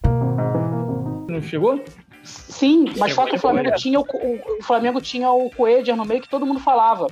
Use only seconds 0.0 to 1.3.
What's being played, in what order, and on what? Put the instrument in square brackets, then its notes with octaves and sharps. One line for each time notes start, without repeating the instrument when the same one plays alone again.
[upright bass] B2 [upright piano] A#3
[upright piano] G#1
G#2
E3
A#3
G#1
D#4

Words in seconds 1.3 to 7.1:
não chegou? Sim, mas só que o Flamengo é. tinha o, o- o Flamengo tinha o Coedger no meio que todo mundo falava.